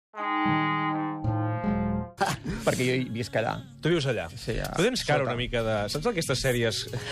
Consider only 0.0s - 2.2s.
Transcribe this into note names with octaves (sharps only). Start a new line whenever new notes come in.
G#3 D#4 G5 A5
D#3 G3
G#2
A2 F3
D#1 F#3 G#3